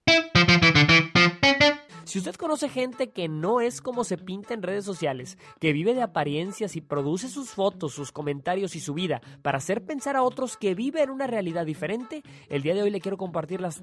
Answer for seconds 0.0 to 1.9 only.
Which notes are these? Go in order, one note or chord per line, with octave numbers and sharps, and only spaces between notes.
E4
F3
F3
E3
D3
E3
F3
C#4
D4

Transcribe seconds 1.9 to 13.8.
Si usted conoce gente que no es como se pinta en redes sociales, que vive de apariencias y produce sus fotos, sus comentarios y su vida para hacer pensar a otros que vive en una realidad diferente, el día de hoy le quiero compartir las